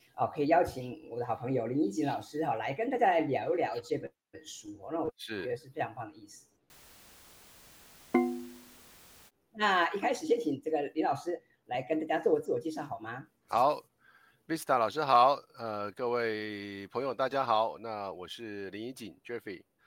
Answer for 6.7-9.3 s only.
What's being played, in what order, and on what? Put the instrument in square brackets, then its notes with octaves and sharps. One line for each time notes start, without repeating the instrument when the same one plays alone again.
[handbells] B3 F4 F#5 C7